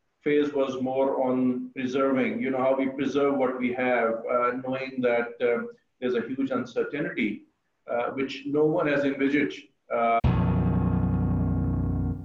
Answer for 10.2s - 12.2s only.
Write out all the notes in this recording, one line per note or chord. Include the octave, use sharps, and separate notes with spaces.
B1 F#2 D#3 F3